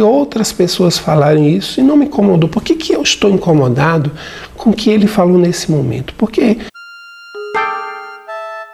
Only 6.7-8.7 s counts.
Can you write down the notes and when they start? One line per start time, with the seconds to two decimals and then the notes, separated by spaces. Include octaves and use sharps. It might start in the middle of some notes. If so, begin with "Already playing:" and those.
6.75 F6
7.35 G#4
7.55 A4 G5 D6 D#6 C7
8.28 E5 A5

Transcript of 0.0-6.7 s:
outras pessoas falarem isso e não me incomodou. Por que, que eu estou incomodado com o que ele falou nesse momento? Por que